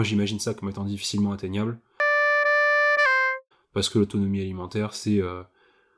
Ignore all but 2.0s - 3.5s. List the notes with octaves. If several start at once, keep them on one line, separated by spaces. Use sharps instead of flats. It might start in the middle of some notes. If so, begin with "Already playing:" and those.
Already playing: D5
D5
D5
C5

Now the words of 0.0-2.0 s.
j'imagine ça comme étant difficilement atteignable,